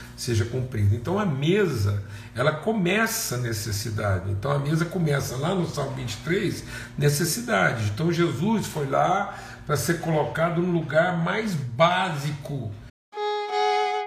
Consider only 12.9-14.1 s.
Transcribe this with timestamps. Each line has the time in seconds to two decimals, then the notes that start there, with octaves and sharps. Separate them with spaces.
13.14 G#4
13.51 G#4 F#5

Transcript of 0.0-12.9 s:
seja cumprido. Então a mesa, ela começa necessidade. Então a mesa começa lá no Salmo 23, necessidade. Então Jesus foi lá para ser colocado no lugar mais básico